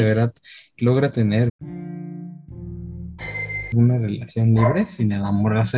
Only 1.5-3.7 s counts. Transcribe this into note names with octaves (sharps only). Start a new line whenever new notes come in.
D3 F3
D#1 F3
G#1 C7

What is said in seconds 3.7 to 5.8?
una relación libre sin enamorarse